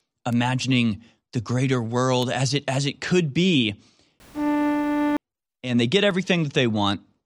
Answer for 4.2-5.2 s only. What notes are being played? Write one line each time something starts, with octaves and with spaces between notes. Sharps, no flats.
D4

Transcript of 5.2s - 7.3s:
And they get everything that they want.